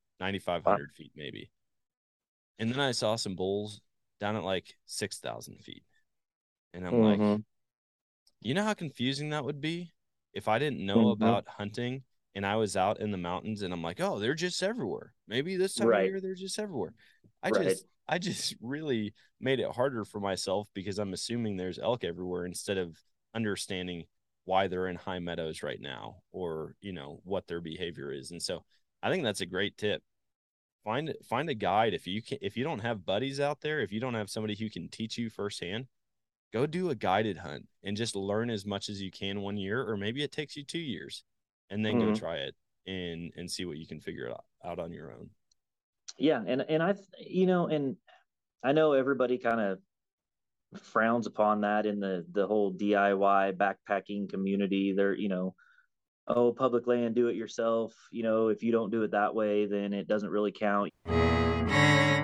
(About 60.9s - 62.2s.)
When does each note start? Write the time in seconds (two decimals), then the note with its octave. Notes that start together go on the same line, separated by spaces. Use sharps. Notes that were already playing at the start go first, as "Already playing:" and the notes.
61.08 E2 A#2 G#4
61.69 G#2 D3 C#4 C#5 B5 A#6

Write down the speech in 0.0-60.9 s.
9,500 wow. feet maybe. And then I saw some bulls down at like 6,000 feet. And I'm mm-hmm. like, you know how confusing that would be if I didn't know mm-hmm. about hunting and I was out in the mountains and I'm like, oh, they're just everywhere. Maybe this time right. of year they're just everywhere. I right. just I just really made it harder for myself because I'm assuming there's elk everywhere instead of understanding why they're in high meadows right now or you know what their behavior is. And so i think that's a great tip. Find find a guide. If you can if you don't have buddies out there if you don't have somebody who can teach you firsthand go do a guided hunt and just learn as much as you can one year or maybe it takes you two years and then mm-hmm. go try it and and see what you can figure out, out on your own. Yeah and and i you know and i know everybody kind of frowns upon that in the the whole DIY backpacking community. They're you know, oh public land, do it yourself. You know, if you don't do it that way, then it doesn't really count.